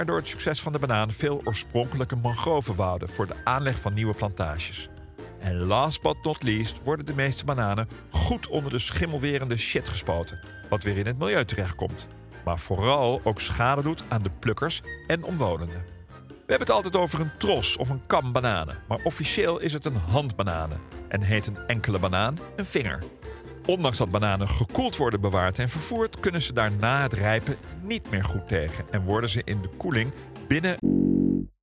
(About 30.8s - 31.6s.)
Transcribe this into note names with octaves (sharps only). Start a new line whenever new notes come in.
F#1